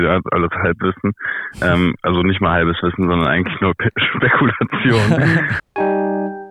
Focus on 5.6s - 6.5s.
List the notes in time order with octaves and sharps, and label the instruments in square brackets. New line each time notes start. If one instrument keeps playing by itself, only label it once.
[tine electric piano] G3 D#4 G#5 [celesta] G4 G5 G6